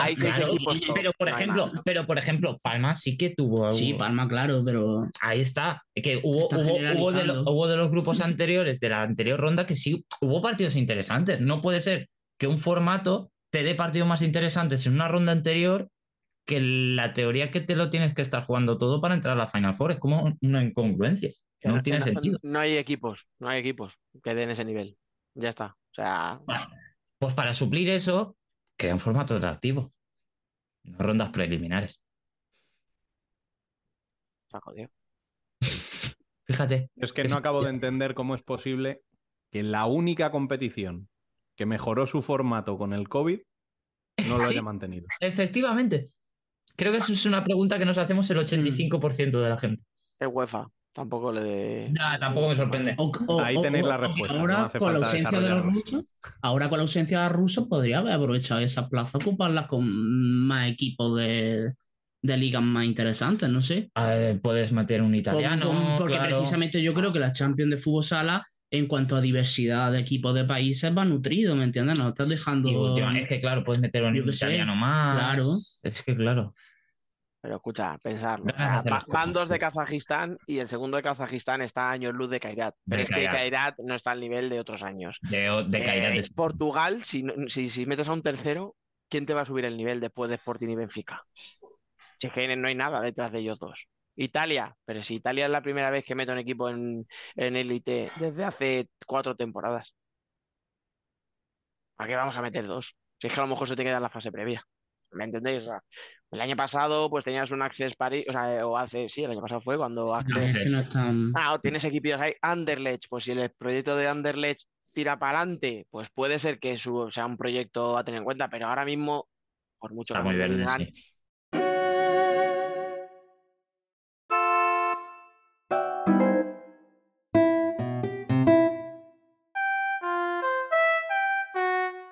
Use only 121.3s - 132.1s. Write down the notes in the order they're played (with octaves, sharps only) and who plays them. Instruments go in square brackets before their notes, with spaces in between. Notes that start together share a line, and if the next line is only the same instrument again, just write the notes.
[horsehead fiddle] F#4 C#5
[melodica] F4 A4 E6
[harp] F#4 D5 E5 G5
G3 B3 D#4 E4
A#4 C5 G#5
[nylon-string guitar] E4
B2
G4
C3
E4
[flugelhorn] G5
F4
C5
E5
G5
F#4